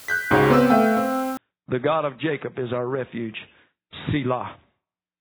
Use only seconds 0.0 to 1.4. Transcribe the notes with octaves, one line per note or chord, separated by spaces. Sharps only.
F#6 G6 B6
C#2 G#2 C#3 F#4 G4 C#5
B3 C4 B4 D6 E6
A3 B4 E5 F5 G5
C4